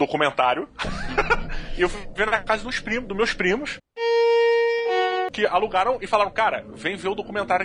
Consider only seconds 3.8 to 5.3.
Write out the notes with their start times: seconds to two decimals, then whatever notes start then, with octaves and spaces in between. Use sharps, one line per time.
3.98 A#4
4.87 F#4